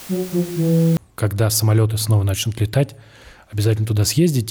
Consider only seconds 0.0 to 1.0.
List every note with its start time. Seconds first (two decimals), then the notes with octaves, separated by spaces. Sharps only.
0.09 F#3
0.32 F3
0.56 E3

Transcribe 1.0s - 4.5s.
когда самолеты снова начнут летать, обязательно туда съездить.